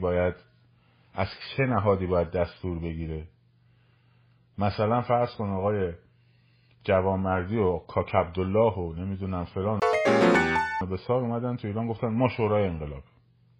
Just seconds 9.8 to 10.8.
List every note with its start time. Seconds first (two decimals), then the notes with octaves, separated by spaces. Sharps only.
9.82 A4 B4 F5 C#6
9.93 D#5 C7
10.05 A#2 G#3 C#4 G4 C#5
10.21 F3 F#3 A3 B3 C#4 F4
10.34 E2 G4 F#6 A6 C#7
10.55 A5